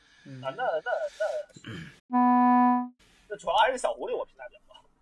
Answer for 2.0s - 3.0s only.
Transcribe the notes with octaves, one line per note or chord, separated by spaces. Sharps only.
B3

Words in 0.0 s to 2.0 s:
啊，那那那